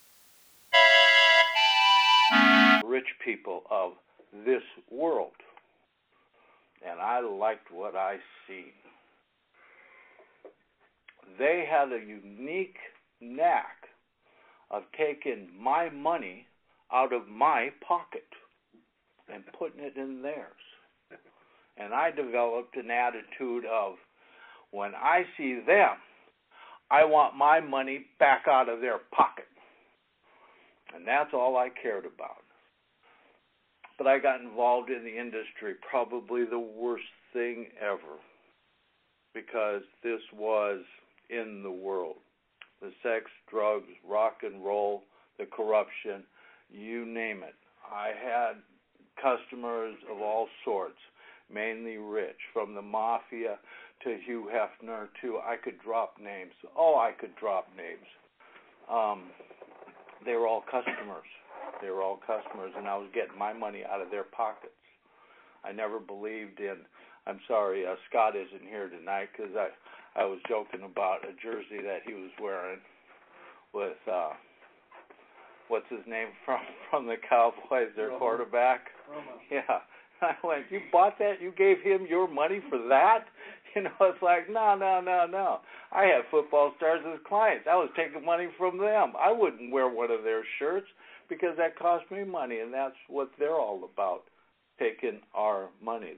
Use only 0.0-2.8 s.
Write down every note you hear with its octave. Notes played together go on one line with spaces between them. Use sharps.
C#5 E5 F5 B5
G5 A5 B5
A3 B3 C#4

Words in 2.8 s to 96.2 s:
rich people of this world, and I liked what I seen. They had a unique knack of taking my money out of my pocket and putting it in theirs. And I developed an attitude of when I see them, I want my money back out of their pocket. And that's all I cared about. But I got involved in the industry, probably the worst thing ever, because this was in the world. The sex, drugs, rock and roll, the corruption, you name it. I had customers of all sorts, mainly rich, from the mafia to Hugh Hefner to I could drop names. Oh, I could drop names. Um, they were all customers. They were all customers, and I was getting my money out of their pockets. I never believed in. I'm sorry, uh, Scott isn't here tonight because I I was joking about a jersey that he was wearing with uh what's his name from from the Cowboys, their Romo. quarterback. Romo. Yeah. I went, you bought that? You gave him your money for that? You know, it's like, no, no, no, no. I had football stars as clients. I was taking money from them. I wouldn't wear one of their shirts because that cost me money, and that's what they're all about taking our money.